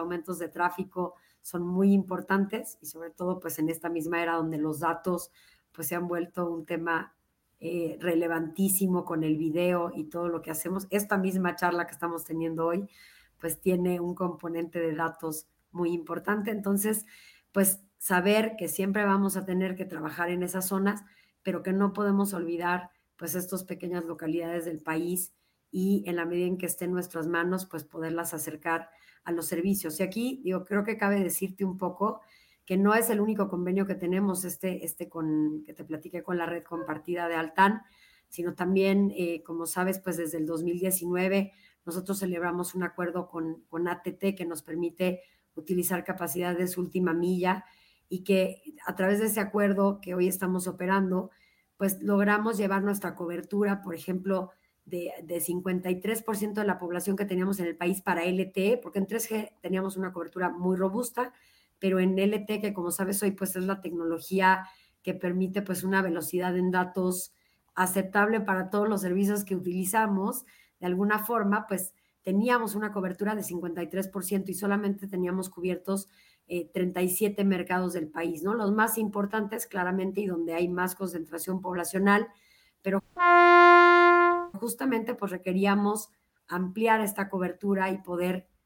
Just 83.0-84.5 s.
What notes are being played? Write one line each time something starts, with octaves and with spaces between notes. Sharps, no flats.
F4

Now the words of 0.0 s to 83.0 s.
aumentos de tráfico son muy importantes y sobre todo pues en esta misma era donde los datos pues se han vuelto un tema eh, relevantísimo con el video y todo lo que hacemos. Esta misma charla que estamos teniendo hoy, pues tiene un componente de datos muy importante. Entonces, pues saber que siempre vamos a tener que trabajar en esas zonas, pero que no podemos olvidar pues estas pequeñas localidades del país y en la medida en que esté en nuestras manos, pues poderlas acercar a los servicios. Y aquí, digo, creo que cabe decirte un poco que no es el único convenio que tenemos, este, este con, que te platiqué con la red compartida de Altán, sino también, eh, como sabes, pues desde el 2019 nosotros celebramos un acuerdo con, con ATT que nos permite utilizar capacidades última milla y que a través de ese acuerdo que hoy estamos operando, pues logramos llevar nuestra cobertura, por ejemplo, de, de 53% de la población que teníamos en el país para LTE, porque en 3G teníamos una cobertura muy robusta, pero en LT, que como sabes hoy pues es la tecnología que permite pues una velocidad en datos aceptable para todos los servicios que utilizamos, de alguna forma pues teníamos una cobertura de 53% y solamente teníamos cubiertos 37 eh, mercados del país, ¿no? Los más importantes claramente y donde hay más concentración poblacional, pero